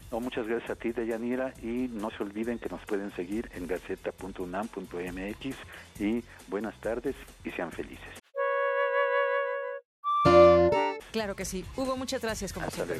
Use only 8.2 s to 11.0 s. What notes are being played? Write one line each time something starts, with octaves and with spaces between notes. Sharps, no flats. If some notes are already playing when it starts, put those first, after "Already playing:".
B4 C#5
D6
F2 D4 F4
D4 G4 A4 A#5